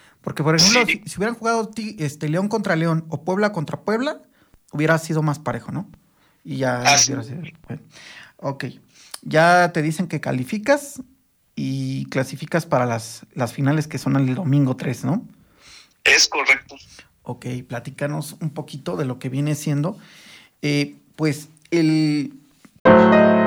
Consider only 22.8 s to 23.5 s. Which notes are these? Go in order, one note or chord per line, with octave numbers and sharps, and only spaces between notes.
A2 F#3 A3 C5
D#5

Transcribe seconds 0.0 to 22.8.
Porque por ejemplo, si, hubieran jugado este, León contra León o Puebla contra Puebla, hubiera sido más parejo, ¿no? Y ya ah, sido... Ok, ya te dicen que calificas y clasificas para las, las finales que son el domingo 3, ¿no? Es correcto. Ok, platícanos un poquito de lo que viene siendo. Eh, pues el,